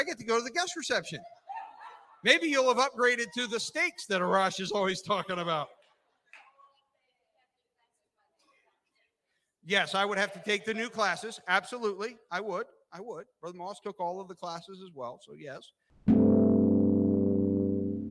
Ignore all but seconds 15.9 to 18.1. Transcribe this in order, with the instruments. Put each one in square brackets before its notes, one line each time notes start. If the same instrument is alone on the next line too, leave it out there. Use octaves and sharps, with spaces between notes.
[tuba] G2 [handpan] A3 C4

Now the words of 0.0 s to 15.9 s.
I get to go to the guest reception. Maybe you'll have upgraded to the steaks that Arash is always talking about. Yes, I would have to take the new classes. Absolutely. I would. I would. Brother Moss took all of the classes as well. So, yes,